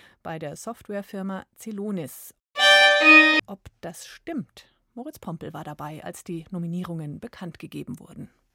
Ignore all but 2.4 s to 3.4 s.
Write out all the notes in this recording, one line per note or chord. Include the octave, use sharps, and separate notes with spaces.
D5 G5
D#4 D#5